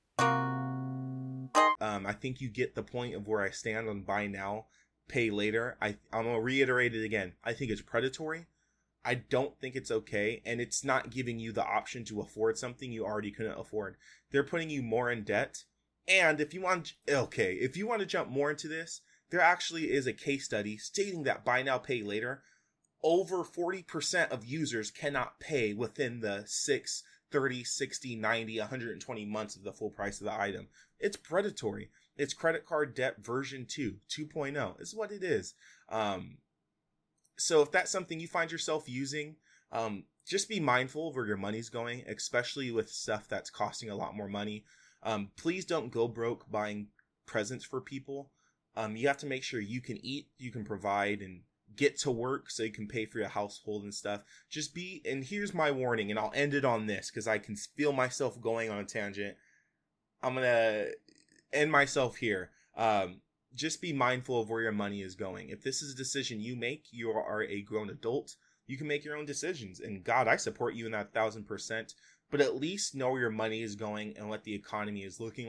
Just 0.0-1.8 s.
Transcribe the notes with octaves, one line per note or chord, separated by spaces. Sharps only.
C3 A#3 F4 F#4
D#3 G#4 D#5 C6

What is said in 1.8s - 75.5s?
Um, I think you get the point of where I stand on buy now, pay later. I I'm gonna reiterate it again. I think it's predatory. I don't think it's okay. And it's not giving you the option to afford something you already couldn't afford. They're putting you more in debt. And if you want, okay, if you want to jump more into this, there actually is a case study stating that buy now, pay later, over 40% of users cannot pay within the 6, 30, 60, 90, 120 months of the full price of the item. It's predatory. It's credit card debt version 2, 2.0. This is what it is. Um, so if that's something you find yourself using, um, just be mindful of where your money's going, especially with stuff that's costing a lot more money. Um, please don't go broke buying presents for people. Um, you have to make sure you can eat, you can provide, and get to work so you can pay for your household and stuff. Just be, and here's my warning, and I'll end it on this because I can feel myself going on a tangent. I'm gonna end myself here. Um, just be mindful of where your money is going. If this is a decision you make, you are a grown adult. You can make your own decisions. And God, I support you in that thousand percent. But at least know where your money is going and what the economy is looking